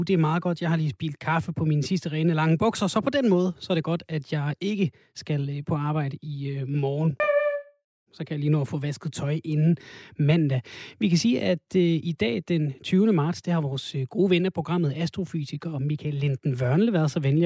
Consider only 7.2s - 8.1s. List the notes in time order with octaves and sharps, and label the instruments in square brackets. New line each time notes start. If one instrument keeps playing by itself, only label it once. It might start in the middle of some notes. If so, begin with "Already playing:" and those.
Already playing: [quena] D5